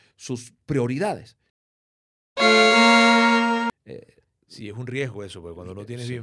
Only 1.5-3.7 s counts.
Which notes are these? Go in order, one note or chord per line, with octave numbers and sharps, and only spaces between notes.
A3 F4 C#5 F5
A#3 A#4